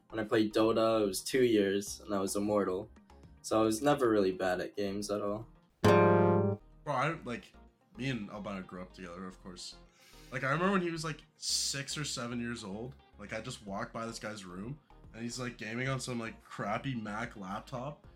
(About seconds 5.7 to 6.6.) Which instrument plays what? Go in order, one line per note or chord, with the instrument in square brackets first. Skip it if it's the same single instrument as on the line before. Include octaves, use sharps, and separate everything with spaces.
[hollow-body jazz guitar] G#2 G3 [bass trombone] F3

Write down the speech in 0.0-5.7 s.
When I played Dota, it was two years, and I was Immortal. So I was never really bad at games at all.